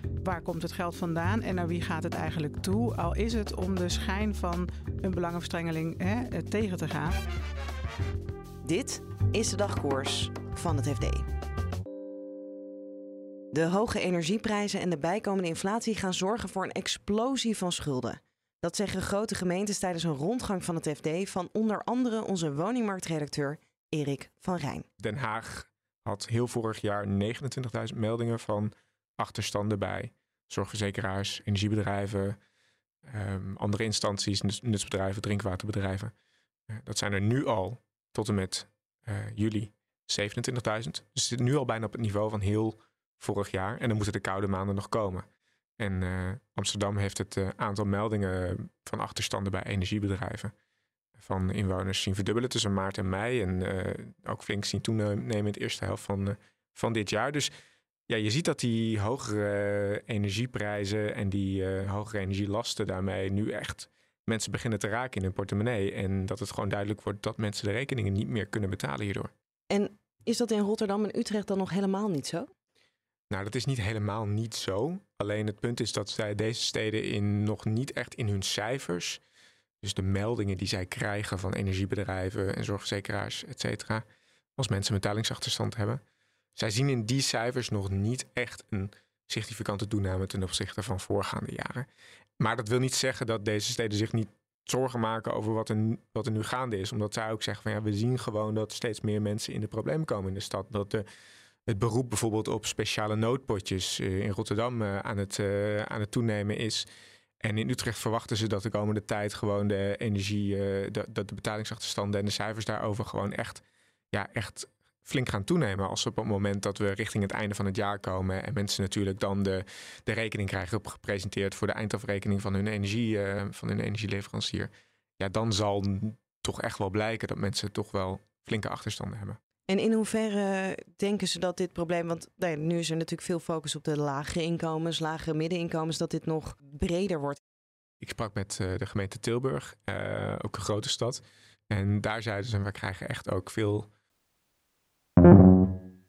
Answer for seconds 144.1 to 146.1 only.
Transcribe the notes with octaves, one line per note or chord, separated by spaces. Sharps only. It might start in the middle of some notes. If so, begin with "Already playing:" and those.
F2
F3
G2
F#2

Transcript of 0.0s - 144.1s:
waar komt het geld vandaan en naar wie gaat het eigenlijk toe. Al is het om de schijn van een belangenverstrengeling hè, tegen te gaan. Dit is de dagkoers van het FD. De hoge energieprijzen en de bijkomende inflatie gaan zorgen voor een explosie van schulden. Dat zeggen grote gemeentes tijdens een rondgang van het FD van onder andere onze woningmarktredacteur Erik van Rijn. Den Haag had heel vorig jaar 29.000 meldingen van achterstanden bij zorgverzekeraars, energiebedrijven, um, andere instanties, nutsbedrijven, drinkwaterbedrijven. Uh, dat zijn er nu al tot en met uh, juli 27.000. Dus zit nu al bijna op het niveau van heel vorig jaar. En dan moeten de koude maanden nog komen. En uh, Amsterdam heeft het aantal meldingen van achterstanden bij energiebedrijven van inwoners zien verdubbelen tussen maart en mei. En ook flink zien toenemen in de eerste helft van, van dit jaar. Dus ja, je ziet dat die hogere energieprijzen en die uh, hogere energielasten daarmee nu echt mensen beginnen te raken in hun portemonnee. En dat het gewoon duidelijk wordt dat mensen de rekeningen niet meer kunnen betalen hierdoor. En is dat in Rotterdam en Utrecht dan nog helemaal niet zo? Nou, dat is niet helemaal niet zo. Alleen het punt is dat zij deze steden in, nog niet echt in hun cijfers, dus de meldingen die zij krijgen van energiebedrijven en zorgverzekeraars, et cetera, als mensen betalingsachterstand hebben, zij zien in die cijfers nog niet echt een significante toename ten opzichte van voorgaande jaren. Maar dat wil niet zeggen dat deze steden zich niet zorgen maken over wat er, wat er nu gaande is. Omdat zij ook zeggen van ja, we zien gewoon dat steeds meer mensen in de problemen komen in de stad. Dat de, het beroep bijvoorbeeld op speciale noodpotjes eh, in Rotterdam eh, aan het, uh, aan het toenemen is. En in Utrecht verwachten ze dat de komende tijd gewoon de energie, dat de, de betalingsachterstanden en de cijfers daarover gewoon echt, ja, echt flink gaan toenemen als op het moment dat we richting het einde van het jaar komen en mensen natuurlijk dan de, de rekening krijgen gepresenteerd voor de eindafrekening van hun energie, uh, van hun energieleverancier. Ja, dan zal toch echt wel blijken dat mensen toch wel flinke achterstanden hebben. En in hoeverre denken ze dat dit probleem, want nou nu is er natuurlijk veel focus op de lagere inkomens, lagere middeninkomens, dat dit nog breder wordt? Ik sprak met uh, de gemeente Tilburg, uh, ook een grote stad. En daar zeiden ze, we krijgen echt ook veel